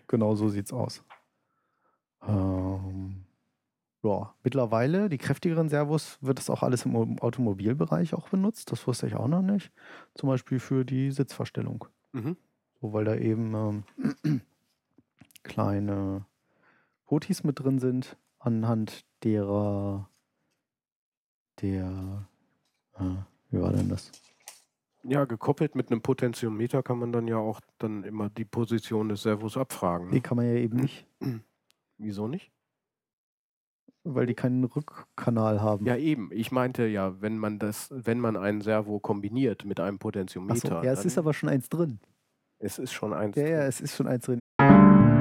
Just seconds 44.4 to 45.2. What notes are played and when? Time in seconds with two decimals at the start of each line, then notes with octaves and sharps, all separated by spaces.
44.59 C#3
44.69 D2 D3 G3
45.00 A#2